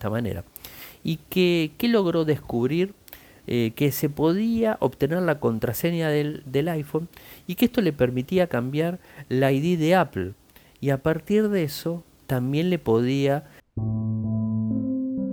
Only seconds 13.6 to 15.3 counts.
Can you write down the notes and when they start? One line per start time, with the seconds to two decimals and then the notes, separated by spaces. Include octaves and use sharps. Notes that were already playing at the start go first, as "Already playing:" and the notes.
13.77 A2
14.24 A2
14.71 C4
15.17 G3